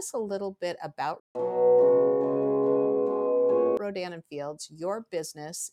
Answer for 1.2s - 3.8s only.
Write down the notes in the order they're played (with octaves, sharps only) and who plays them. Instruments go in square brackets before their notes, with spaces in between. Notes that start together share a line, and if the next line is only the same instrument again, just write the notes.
[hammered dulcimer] B2 F#3
C#3 G#3 F#4
C#3 G#3 G#4
B4
B2 G#3
B2 G#3
A#2 G#3 C#5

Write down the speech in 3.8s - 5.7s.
Rodan and Fields, your business,